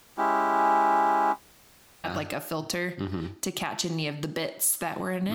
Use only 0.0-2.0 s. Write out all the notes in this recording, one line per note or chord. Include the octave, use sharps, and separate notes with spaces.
G#3 C#4 E4 G4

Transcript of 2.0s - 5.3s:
Mm-hmm. had like a filter to catch any of the bits that were in it.